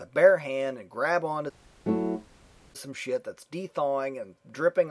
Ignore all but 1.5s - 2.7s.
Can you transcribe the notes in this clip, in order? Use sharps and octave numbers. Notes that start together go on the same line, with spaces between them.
F#3 A3 E4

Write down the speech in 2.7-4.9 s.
some shit that's thawing and dripping